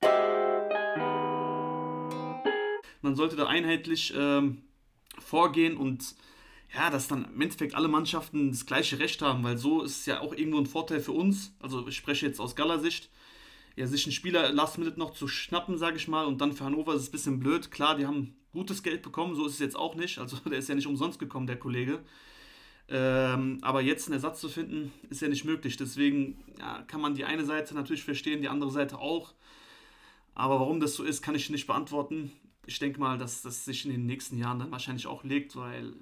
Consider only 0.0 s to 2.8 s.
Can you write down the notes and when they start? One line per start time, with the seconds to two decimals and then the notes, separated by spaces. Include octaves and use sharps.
0.03 G#3 E4 F#4 G4 C5 E5
0.71 D#5 G#5
0.96 D#3 B3
2.11 C4
2.46 G#4 A#4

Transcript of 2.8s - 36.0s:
Man sollte da einheitlich ähm, vorgehen und ja, dass dann im Endeffekt alle Mannschaften das gleiche Recht haben, weil so ist es ja auch irgendwo ein Vorteil für uns. Also ich spreche jetzt aus Gala-Sicht. Ja, sich einen Spieler last minute noch zu schnappen, sage ich mal, und dann für Hannover ist es ein bisschen blöd. Klar, die haben gutes Geld bekommen, so ist es jetzt auch nicht. Also der ist ja nicht umsonst gekommen, der Kollege. Ähm, aber jetzt einen Ersatz zu finden, ist ja nicht möglich. Deswegen ja, kann man die eine Seite natürlich verstehen, die andere Seite auch. Aber warum das so ist, kann ich nicht beantworten ich denke mal, dass das sich in den nächsten Jahren dann wahrscheinlich auch legt, weil